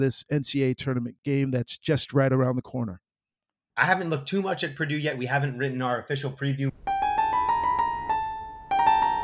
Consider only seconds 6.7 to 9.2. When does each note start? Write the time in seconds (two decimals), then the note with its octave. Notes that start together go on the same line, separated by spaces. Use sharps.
6.87 G5
7.02 G#5
7.18 A5
7.33 B5
7.49 A#5
7.64 B5
7.79 A#5
8.09 A5
8.71 G5
8.79 A#5
8.87 A5
9.02 A#5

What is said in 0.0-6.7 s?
this NCAA tournament game that's just right around the corner. I haven't looked too much at Purdue yet. We haven't written our official preview.